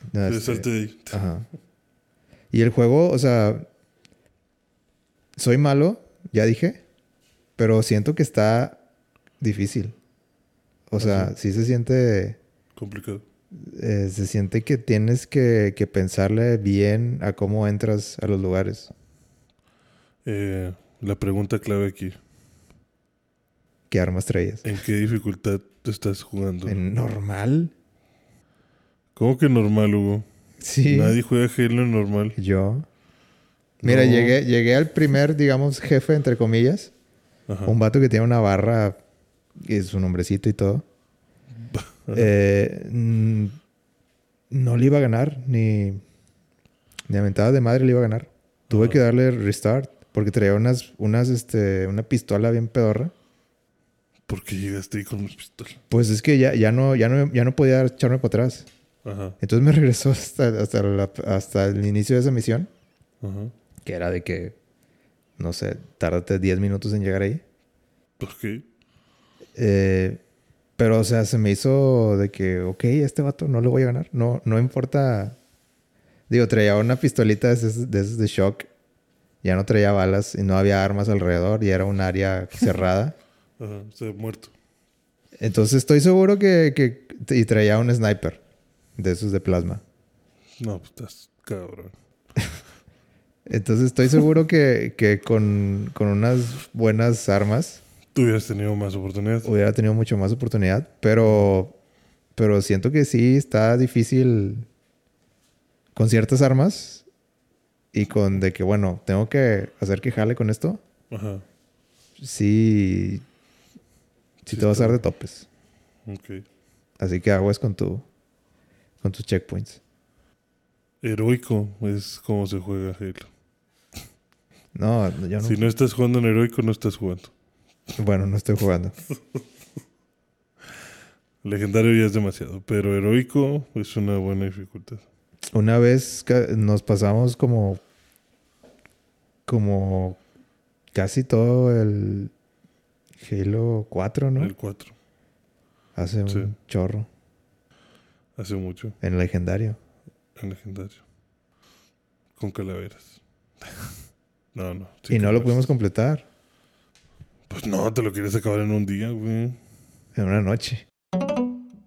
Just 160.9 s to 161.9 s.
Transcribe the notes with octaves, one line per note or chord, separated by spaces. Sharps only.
F#3
C#4
D4
B3